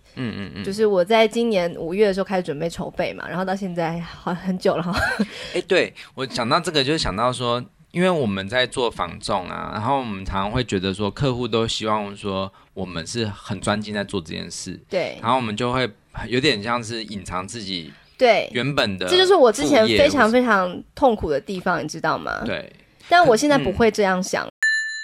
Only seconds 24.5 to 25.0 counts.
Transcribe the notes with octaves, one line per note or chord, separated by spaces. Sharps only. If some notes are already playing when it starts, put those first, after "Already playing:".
A6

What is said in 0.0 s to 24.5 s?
嗯嗯嗯，就是我在今年五月的时候开始准备筹备嘛，然后到现在好很久了哈。哎、欸，对，我想到这个，就是想到说，因为我们在做房仲啊，然后我们常常会觉得说，客户都希望说我们是很专心在做这件事，对，然后我们就会有点像是隐藏自己对原本的，这就是我之前非常非常痛苦的地方，你知道吗？对，但我现在不会这样想了。